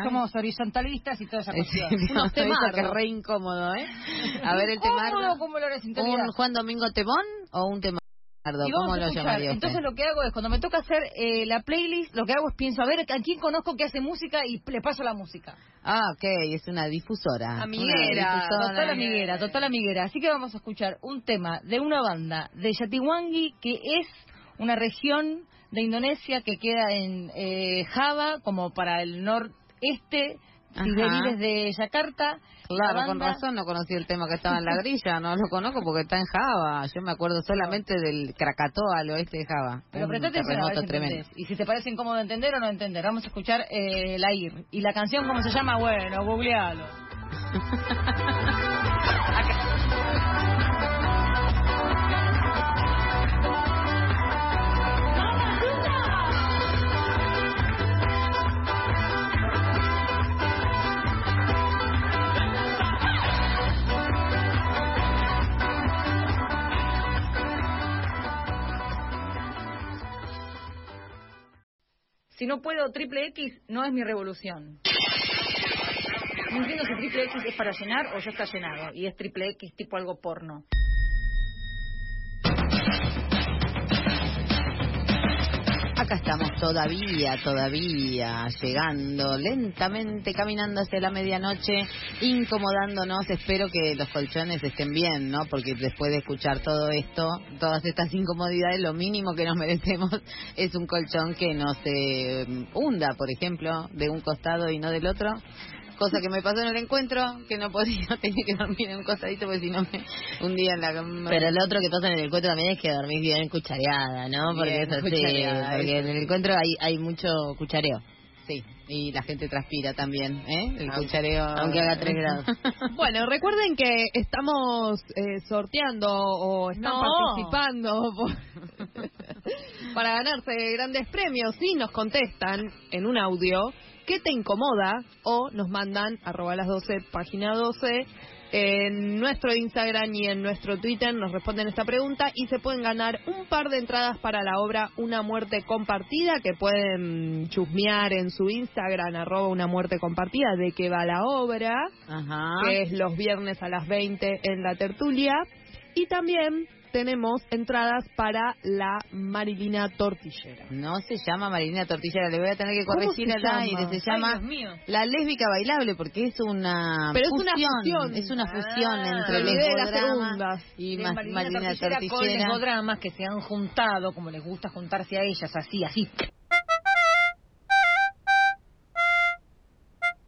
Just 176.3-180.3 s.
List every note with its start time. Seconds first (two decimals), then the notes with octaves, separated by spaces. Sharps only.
176.52 F5
176.69 E5
176.86 G5
176.95 F5
177.05 E5
177.14 F5
177.70 G5
177.83 F5
177.96 G5
178.28 G5
178.97 F5
180.03 F5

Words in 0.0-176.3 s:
somos horizontalistas y toda esa Sí, cuestión. no, Unos temardos. que re incómodo, ¿eh? A ver el como la horizontalidad. ¿Un Juan Domingo Temón o un temardo? ¿Cómo lo llamaría usted? Entonces lo que hago es, cuando me toca hacer eh, la playlist, lo que hago es pienso, a ver, ¿a quién conozco que hace música? Y le paso la música. Ah, ok, es una difusora. Amiguera, difusora. Total amiguera, total amiguera. Así que vamos a escuchar un tema de una banda de Yatiwangi que es una región de Indonesia que queda en eh, Java, como para el noreste. Si Ajá. venís desde Yakarta, Claro, la con razón no conocí el tema que estaba en la grilla, no lo conozco porque está en Java. Yo me acuerdo solamente del Krakatoa al oeste de Java. Pero un presta atención a ver terremoto tremendo. Y si te parece incómodo entender o no entender, vamos a escuchar eh, la IR. Y la canción, ¿cómo se llama? Bueno, googlealo. Si no puedo triple X, no es mi revolución. No entiendo si triple X es para llenar o ya está llenado. Y es triple X tipo algo porno. Acá estamos todavía, todavía, llegando lentamente, caminando hacia la medianoche, incomodándonos. Espero que los colchones estén bien, ¿no? Porque después de escuchar todo esto, todas estas incomodidades, lo mínimo que nos merecemos es un colchón que no se mm, hunda, por ejemplo, de un costado y no del otro. Cosa que me pasó en el encuentro, que no podía, tenía que dormir en un costadito porque si no me hundía en la cama. Pero lo otro que pasa en el encuentro también es que dormís bien cuchareada, ¿no? Porque Bien eso sí, cuchareada, porque en el encuentro hay, hay mucho cuchareo. Sí, y la gente transpira también, ¿eh? El Aunque- cuchareo. aunque haga tres grados. Bueno, recuerden que estamos eh, sorteando o están No. participando por- para ganarse grandes premios. Si nos contestan en un audio qué te incomoda o nos mandan arroba las 12, página 12, en nuestro Instagram y en nuestro Twitter nos responden esta pregunta y se pueden ganar un par de entradas para la obra Una muerte compartida que pueden chusmear en su Instagram arroba una muerte compartida de qué va la obra Ajá. que es los viernes a las 20 en la tertulia. Y también tenemos entradas para la Marilina Tortillera. No se llama Marilina Tortillera, le voy a tener que ¿Cómo corregir se al llama? aire. Se Ay, llama Dios mío. La Lésbica Bailable, porque es una Pero es una fusión. fusión. Es una fusión Ah, entre lesbodrama segunda. y de ma- Marilina Marilina Tortillera con Tortillera. lesbodramas que se han juntado, como les gusta juntarse a ellas, así, así.